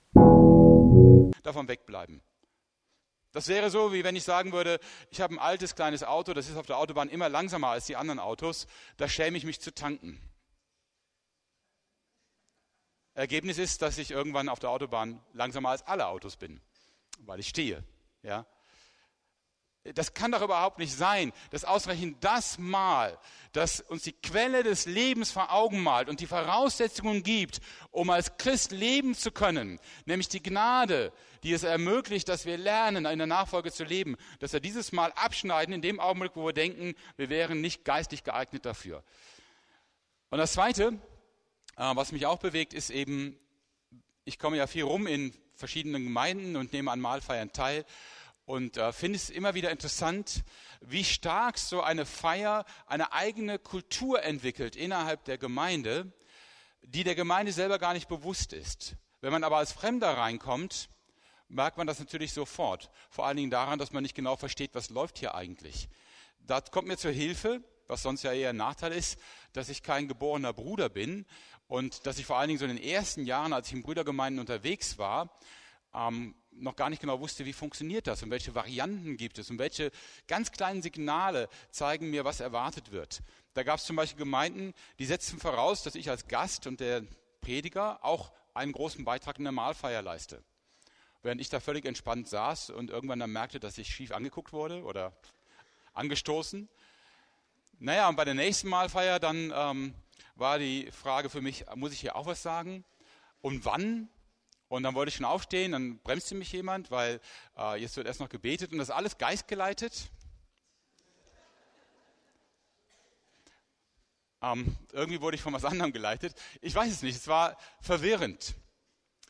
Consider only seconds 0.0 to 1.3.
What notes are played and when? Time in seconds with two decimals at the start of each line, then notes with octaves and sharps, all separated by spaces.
0.16 E1 E2 G2 G#3 B3
0.91 F#2 B2